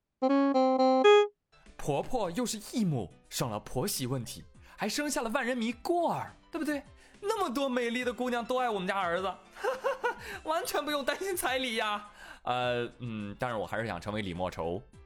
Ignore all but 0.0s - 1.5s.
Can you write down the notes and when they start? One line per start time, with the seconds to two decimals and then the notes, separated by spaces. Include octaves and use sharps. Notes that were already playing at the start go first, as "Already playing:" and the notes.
0.22 C4
0.29 C#4
0.54 C4
0.78 C4
1.04 G#4